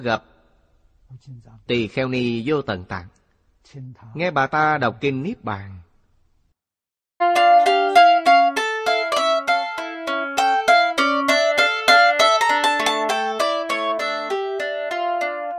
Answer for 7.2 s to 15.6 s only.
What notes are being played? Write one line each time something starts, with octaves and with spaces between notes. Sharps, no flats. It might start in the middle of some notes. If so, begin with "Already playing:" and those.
Already playing: F4
D4 F5
G4 F5
E4 F5
C#4 F5
A4 A5
E4 F5
D5
C#4 E5
A4 F5
E4
C#4
A4 G5
E4 F5
C#4 D5
D4 E5
A4 F5
D4 F5
A4 E5
A#5
D4
A5
A3
A5
A4 G5
E4 D5
A3 C#5
D4 E5
G4
D4
F4
D4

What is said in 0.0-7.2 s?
gặp tỳ kheo ni vô tận tạng. Nghe bà ta đọc kinh niết bàn.